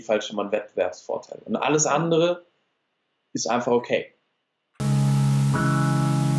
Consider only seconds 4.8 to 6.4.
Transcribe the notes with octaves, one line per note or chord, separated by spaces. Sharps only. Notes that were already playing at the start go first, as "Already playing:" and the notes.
Already playing: C#2 C#3 G#3 D#4 A4
C#3 E3 G#3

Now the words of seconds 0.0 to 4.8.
Fall schon mal einen Wettbewerbsvorteil. Und alles andere ist einfach okay.